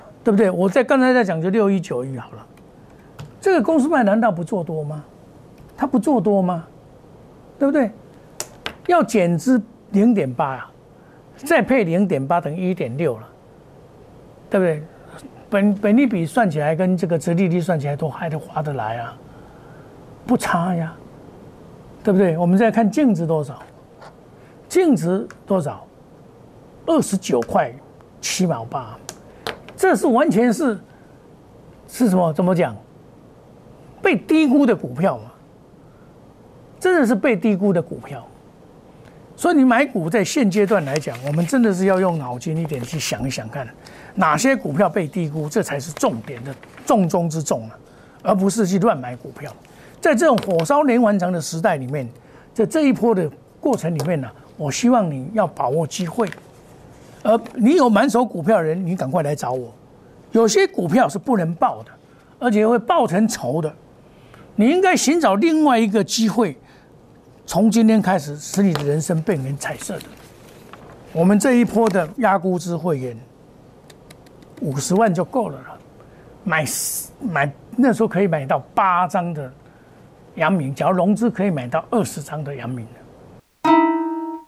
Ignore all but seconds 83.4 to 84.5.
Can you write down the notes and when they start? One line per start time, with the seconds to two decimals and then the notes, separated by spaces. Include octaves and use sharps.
83.64 D#4 E4